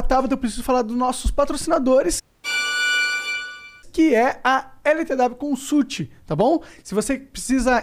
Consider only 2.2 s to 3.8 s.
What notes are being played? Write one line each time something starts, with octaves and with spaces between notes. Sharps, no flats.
D6 F#6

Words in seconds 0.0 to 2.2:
a Tabata, eu preciso falar dos nossos patrocinadores,